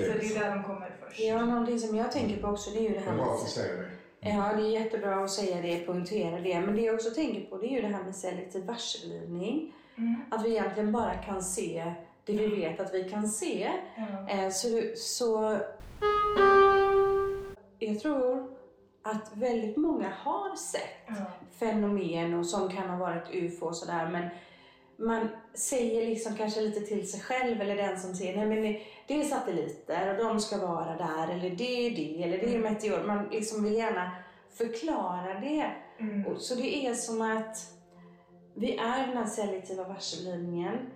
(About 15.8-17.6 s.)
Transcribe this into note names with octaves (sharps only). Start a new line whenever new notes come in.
G#4
G4